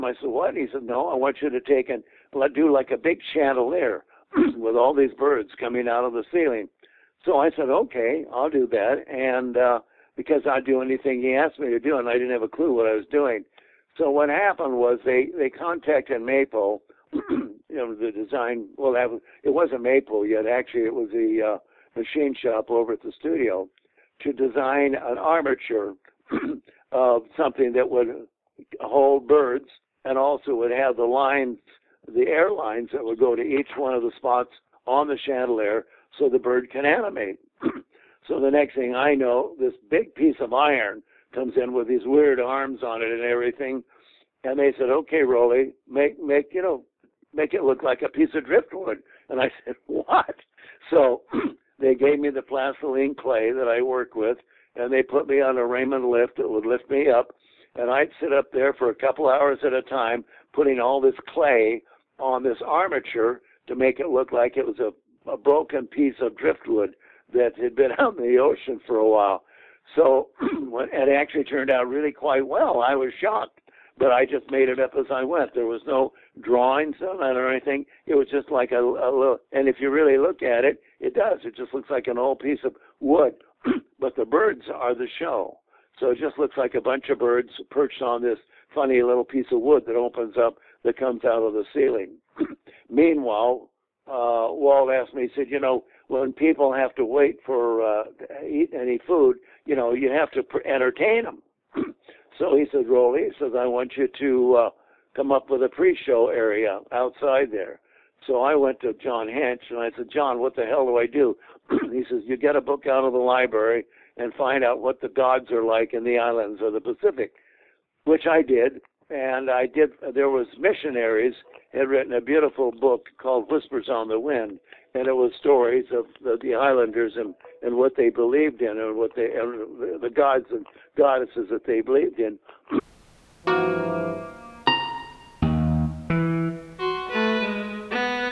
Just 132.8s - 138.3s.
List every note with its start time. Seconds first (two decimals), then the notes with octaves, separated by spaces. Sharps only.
133.47 G2 E3 F3 A#3 F#4
134.67 A#5
135.42 D#2
136.10 E3
136.79 F#4 C6
137.09 A3 B4
137.42 G#3
137.91 B3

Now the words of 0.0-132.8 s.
I said, "What?" He said, "No, I want you to take and do like a big chandelier with all these birds coming out of the ceiling." So I said, okay, I'll do that. And uh, because I'd do anything he asked me to do, and I didn't have a clue what I was doing. So what happened was they they contacted MAPO, you know, the design. Well, that was, it wasn't MAPO yet. Actually, it was the uh, machine shop over at the studio to design an armature of something that would hold birds and also would have the lines, the air lines that would go to each one of the spots on the chandelier so the bird can animate. so the next thing I know, this big piece of iron comes in with these weird arms on it and everything. And they said, okay, Rolly, make, make, you know, make it look like a piece of driftwood. And I said, what? So they gave me the plastiline clay that I work with and they put me on a Raymond lift that would lift me up. And I'd sit up there for a couple hours at a time, putting all this clay on this armature to make it look like it was a a broken piece of driftwood that had been out in the ocean for a while. So it actually turned out really quite well. I was shocked, but I just made it up as I went. There was no drawings on it or anything. It was just like a, a little, and if you really look at it, it does. It just looks like an old piece of wood, but the birds are the show. So it just looks like a bunch of birds perched on this funny little piece of wood that opens up that comes out of the ceiling. Meanwhile, uh, Walt asked me, he said, you know, when people have to wait for uh, to eat any food, you know, you have to pr- entertain them. so he said, Rolly, he says, I want you to uh, come up with a pre-show area outside there. So I went to John Hench and I said, John, what the hell do I do? he says, you get a book out of the library and find out what the gods are like in the islands of the Pacific, which I did. And I did, there was missionaries had written a beautiful book called Whispers on the Wind, and it was stories of the, the islanders and, and what they believed in and what they and the gods and goddesses that they believed in.